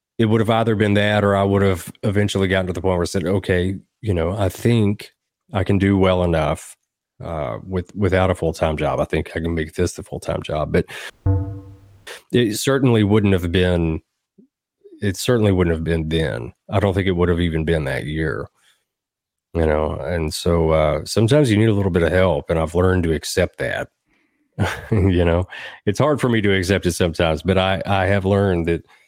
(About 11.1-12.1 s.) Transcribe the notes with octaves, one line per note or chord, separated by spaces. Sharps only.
G2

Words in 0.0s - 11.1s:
it would have either been that, or I would have eventually gotten to the point where I said, "Okay, you know, I think I can do well enough." uh, with without a full time job. I think I can make this the full time job, but